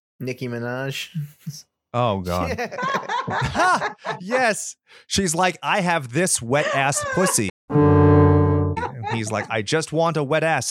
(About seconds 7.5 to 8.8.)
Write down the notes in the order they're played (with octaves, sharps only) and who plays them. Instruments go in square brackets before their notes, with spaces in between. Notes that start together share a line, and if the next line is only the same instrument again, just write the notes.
[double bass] F#2 D3